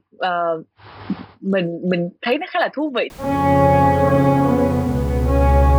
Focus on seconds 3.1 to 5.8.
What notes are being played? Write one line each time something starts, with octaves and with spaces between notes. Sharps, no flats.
F2 C#3 C#4
C#4
B3
C#2 B2 B3
C#4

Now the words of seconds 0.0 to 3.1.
uh, mình mình thấy nó khá là thú vị.